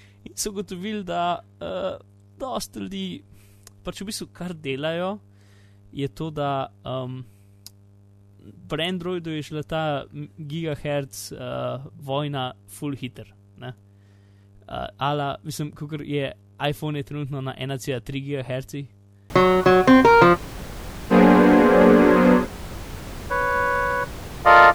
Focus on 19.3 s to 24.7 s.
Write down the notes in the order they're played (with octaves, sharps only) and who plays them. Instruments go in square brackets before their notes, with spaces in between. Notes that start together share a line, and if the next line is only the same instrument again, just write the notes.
[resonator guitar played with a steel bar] F#3
F#3
C4
A#4
F3
[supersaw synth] F#3 A#3 B3 D4 G#4 C5
[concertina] B4 C#5
F4 A4 A#4 D5 D#5 F5